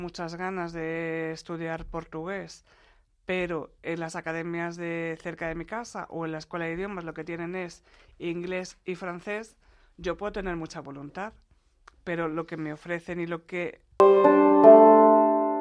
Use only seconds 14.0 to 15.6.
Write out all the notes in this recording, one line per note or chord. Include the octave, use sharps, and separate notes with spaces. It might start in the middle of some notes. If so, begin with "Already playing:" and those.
Already playing: G3 C5
D4
A3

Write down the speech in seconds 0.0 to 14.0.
muchas ganas de estudiar portugués, pero en las academias de cerca de mi casa o en la escuela de idiomas lo que tienen es inglés y francés, yo puedo tener mucha voluntad, pero lo que me ofrecen y lo que